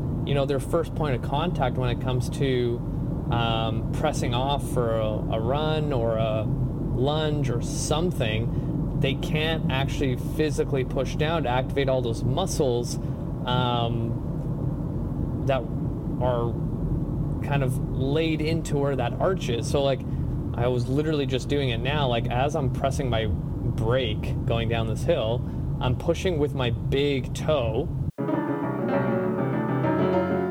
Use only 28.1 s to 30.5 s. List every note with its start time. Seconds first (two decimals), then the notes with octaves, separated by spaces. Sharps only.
28.18 C#3 E3
28.28 D#4
28.33 C#2 D4
28.48 C#3 E3
28.63 C2
28.79 A#2 F#3
28.88 C4
28.93 C2 C#4
29.08 A#2 F#3
29.23 D2
29.38 C3 E3
29.53 D2 D4
29.68 C3 E3
29.83 F#2 D#4
29.98 C#3 F#3 E4
30.13 F#2 F4
30.29 C#3 F#3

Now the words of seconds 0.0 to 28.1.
you know, their first point of contact when it comes to um, pressing off for a, a, run or a lunge or something, they can't actually physically push down to activate all those muscles um, that are kind of laid into where that arch is. So, like, I was literally just doing it now. Like, as I'm pressing my brake going down this hill, I'm pushing with my big toe